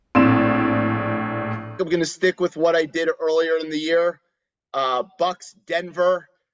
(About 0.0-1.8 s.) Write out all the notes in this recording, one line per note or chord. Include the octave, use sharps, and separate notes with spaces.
A#1 A2 C4 E7